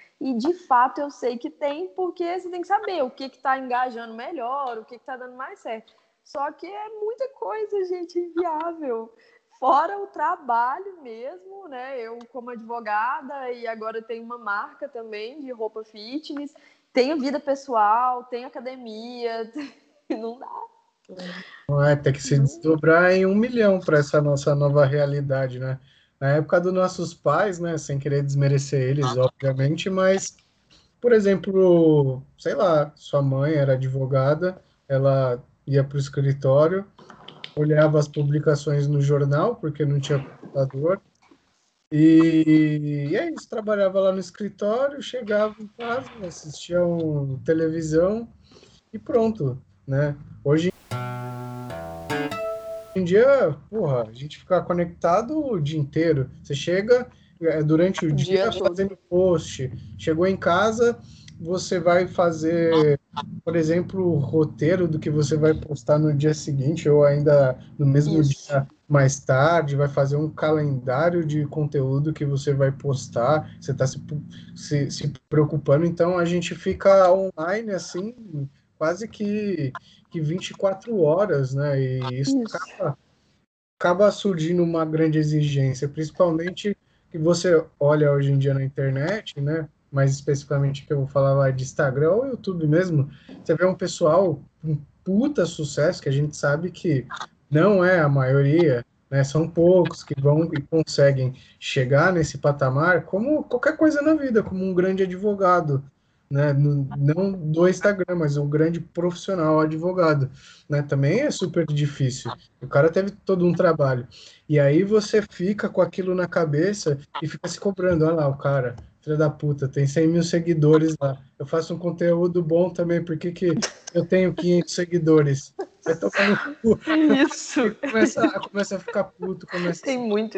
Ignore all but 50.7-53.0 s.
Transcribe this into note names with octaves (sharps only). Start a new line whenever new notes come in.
B2
E2
D3 C#4 D#4
E5